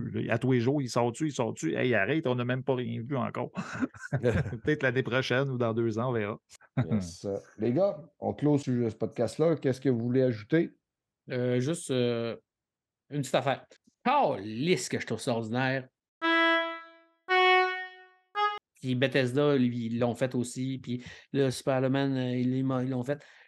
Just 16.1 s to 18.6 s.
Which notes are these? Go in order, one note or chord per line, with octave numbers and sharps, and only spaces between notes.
E4
F#4
G#4